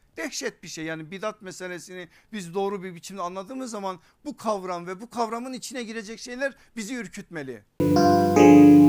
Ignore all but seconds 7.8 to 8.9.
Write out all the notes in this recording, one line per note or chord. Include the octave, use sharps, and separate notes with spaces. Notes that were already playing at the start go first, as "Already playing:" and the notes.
Already playing: G2 D3 F3 B4
G2 F4
D3 F3 G#4